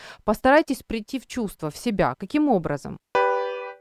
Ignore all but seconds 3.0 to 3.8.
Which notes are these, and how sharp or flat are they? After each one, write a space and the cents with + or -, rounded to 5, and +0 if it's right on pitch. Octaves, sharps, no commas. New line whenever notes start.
G4 +0 B4 +0 D5 -30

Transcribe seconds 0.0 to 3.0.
постарайтесь прийти в чувство, в себя. Каким образом?